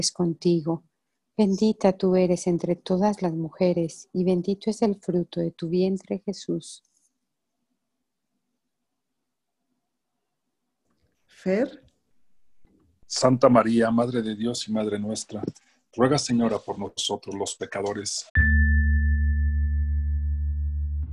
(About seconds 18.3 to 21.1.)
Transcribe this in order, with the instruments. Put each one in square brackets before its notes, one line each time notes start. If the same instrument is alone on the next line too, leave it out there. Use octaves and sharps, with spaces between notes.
[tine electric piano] D2 A6